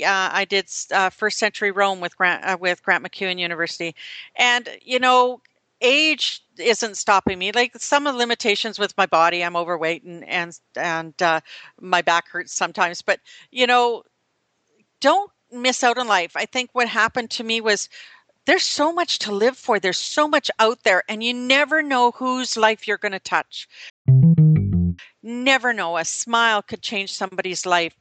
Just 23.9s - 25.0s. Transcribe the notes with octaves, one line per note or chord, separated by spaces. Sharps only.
C3
E3
D#3
G1
F2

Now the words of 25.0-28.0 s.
Never know. A smile could change somebody's life.